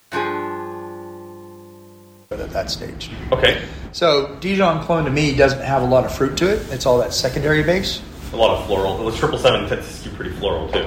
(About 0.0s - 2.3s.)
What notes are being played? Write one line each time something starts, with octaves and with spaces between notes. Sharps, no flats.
G2 F3 D4 G#4